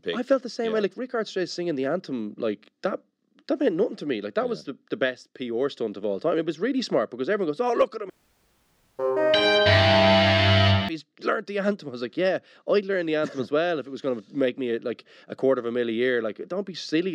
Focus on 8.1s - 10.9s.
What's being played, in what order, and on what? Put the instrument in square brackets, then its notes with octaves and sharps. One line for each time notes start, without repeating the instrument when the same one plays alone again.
[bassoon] C3
D#4
[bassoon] G#3 [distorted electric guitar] G5
[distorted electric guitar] G2 [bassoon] E4